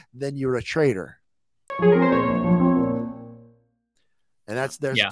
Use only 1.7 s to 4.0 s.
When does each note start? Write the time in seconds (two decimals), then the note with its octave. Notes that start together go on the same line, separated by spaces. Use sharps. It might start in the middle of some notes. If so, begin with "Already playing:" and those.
Already playing: C#5
1.79 F3 G#4
1.92 C4 A#4
2.02 C5
2.12 A#2 C#5
2.28 A#1
2.44 F3
2.60 C4
2.76 A#2